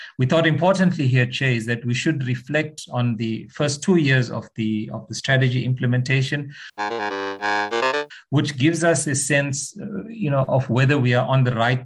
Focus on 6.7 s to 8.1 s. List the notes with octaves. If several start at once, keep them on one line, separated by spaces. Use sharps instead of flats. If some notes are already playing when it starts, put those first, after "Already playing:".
G#2
A#2
G#2
G2
G#2
A#2
C3
D3